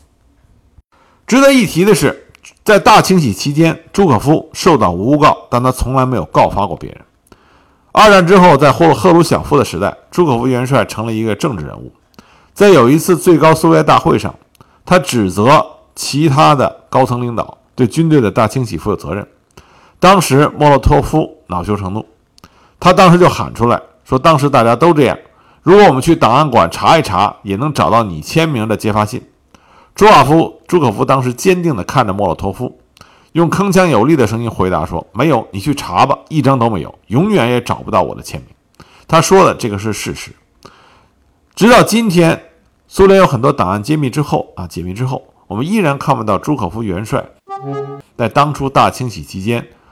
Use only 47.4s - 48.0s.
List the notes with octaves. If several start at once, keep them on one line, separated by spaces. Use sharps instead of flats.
G4
C#3
G#4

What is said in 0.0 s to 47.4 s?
值得一提的是，在大清洗期间，朱可夫受到诬告，但他从来没有告发过别人。二战之后，在赫赫鲁晓夫的时代，朱可夫元帅成了一个政治人物。在有一次最高苏维埃大会上，他指责其他的高层领导对军队的大清洗负有责任。当时莫洛托夫恼羞成怒，他当时就喊出来说：“当时大家都这样，如果我们去档案馆查一查，也能找到你签名的揭发信。”朱瓦夫、朱可夫当时坚定地看着莫洛托夫，用铿锵有力的声音回答说：“没有，你去查吧，一张都没有，永远也找不到我的签名。”他说的这个是事实。直到今天，苏联有很多档案揭秘之后啊，解密之后，我们依然看不到朱可夫元帅